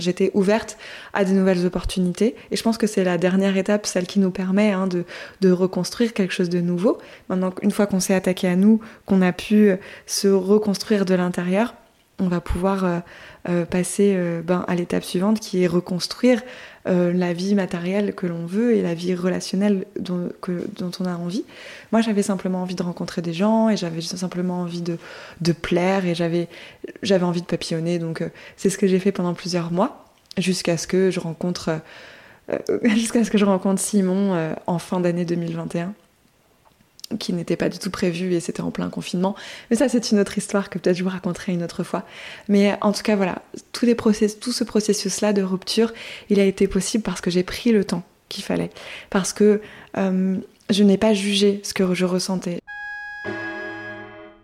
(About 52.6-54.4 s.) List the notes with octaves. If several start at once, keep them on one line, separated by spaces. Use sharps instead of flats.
G#5
A2 G#3 F#4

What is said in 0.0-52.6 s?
J'étais ouverte à des nouvelles opportunités et je pense que c'est la dernière étape, celle qui nous permet hein, de, de, reconstruire quelque chose de nouveau. Maintenant, une fois qu'on s'est attaqué à nous, qu'on a pu se reconstruire de l'intérieur, on va pouvoir euh, euh, passer euh, ben, à l'étape suivante qui est reconstruire la vie matérielle que l'on veut et la vie relationnelle dont, dont on a envie. Moi, j'avais simplement envie de rencontrer des gens et j'avais simplement envie de, de plaire et j'avais, envie de papillonner. Donc, c'est ce que j'ai fait pendant plusieurs mois jusqu'à ce que je rencontre, jusqu'à ce que je rencontre Simon en fin d'année 2021 qui n'était pas du tout prévu et c'était en plein confinement. Mais ça, c'est une autre histoire que peut-être je vous raconterai une autre fois. Mais en tout cas, voilà, tout, ce processus-là de rupture, il a été possible parce que j'ai pris le temps qu'il fallait. Parce que euh, je n'ai pas jugé ce que je ressentais.